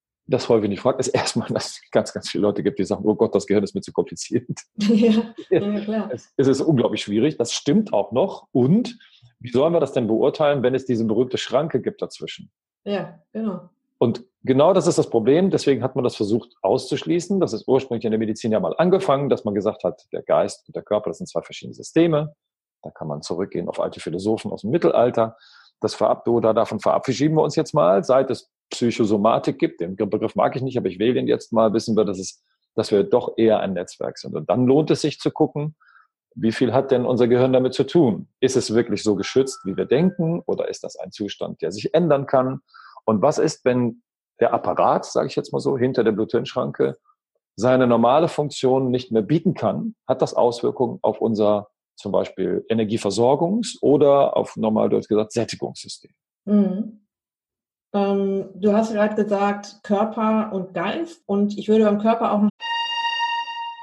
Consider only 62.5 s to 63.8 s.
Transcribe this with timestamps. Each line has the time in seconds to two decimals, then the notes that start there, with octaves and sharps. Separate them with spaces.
62.61 A#5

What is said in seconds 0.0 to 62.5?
das häufig nicht fragt, ist erstmal, dass es ganz, ganz viele Leute gibt, die sagen, oh Gott, das Gehirn ist mir zu kompliziert. Ja, ja klar. Es, es ist unglaublich schwierig. Das stimmt auch noch. Und wie sollen wir das denn beurteilen, wenn es diese berühmte Schranke gibt dazwischen? Ja, genau. Und genau das ist das Problem. Deswegen hat man das versucht auszuschließen. Das ist ursprünglich in der Medizin ja mal angefangen, dass man gesagt hat, der Geist und der Körper, das sind zwei verschiedene Systeme. Da kann man zurückgehen auf alte Philosophen aus dem Mittelalter. Das verab oder davon verabschieden wir uns jetzt mal. Seit es Psychosomatik gibt, den Begriff mag ich nicht, aber ich wähle den jetzt mal, wissen wir, dass es, dass wir doch eher ein Netzwerk sind. Und dann lohnt es sich zu gucken, wie viel hat denn unser Gehirn damit zu tun? Ist es wirklich so geschützt, wie wir denken, oder ist das ein Zustand, der sich ändern kann? Und was ist, wenn der Apparat, sage ich jetzt mal so, hinter der Bluthirnschranke seine normale Funktion nicht mehr bieten kann? Hat das Auswirkungen auf unser zum Beispiel Energieversorgungs- oder auf normal dort gesagt Sättigungssystem? Mhm. Ähm, du hast gerade gesagt Körper und Geist und ich würde beim Körper auch noch